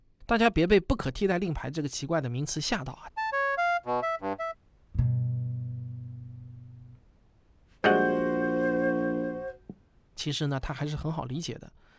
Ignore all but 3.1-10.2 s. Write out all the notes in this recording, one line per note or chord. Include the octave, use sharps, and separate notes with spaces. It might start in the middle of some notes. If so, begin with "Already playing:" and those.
A5
C#5
F5
B2
E5
G2
E5
G2 B2
A#1 G3 G#3 F#4 C5 F#5 G6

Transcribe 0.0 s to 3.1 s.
大家别被“不可替代令牌”这个奇怪的名词吓到啊！